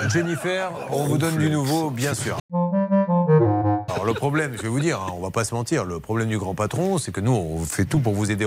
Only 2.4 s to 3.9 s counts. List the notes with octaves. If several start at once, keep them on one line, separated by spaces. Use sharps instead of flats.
F3
G3
G3
F3
D#3
A#2
G#2
G#2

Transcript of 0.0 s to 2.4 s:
Jennifer, on vous donne du nouveau, bien sûr.